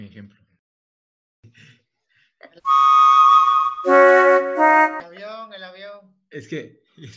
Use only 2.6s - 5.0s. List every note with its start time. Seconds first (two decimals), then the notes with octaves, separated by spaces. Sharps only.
2.66 C#6 D#6
3.85 C#4 F#4 C#5
4.56 D#4 F5